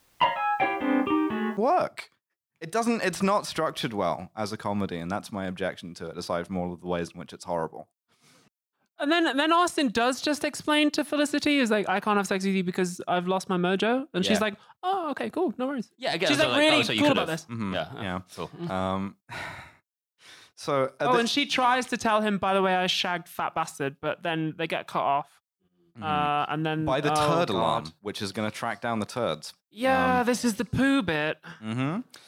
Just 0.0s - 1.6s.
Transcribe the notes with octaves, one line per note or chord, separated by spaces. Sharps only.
C#5 D#5 F5 A#5 B5
G#5 E6
E4 G4 C#5 F5 G5
G#3 B3 C4 D4 C5
D#4 G4
G#3 A3 F#4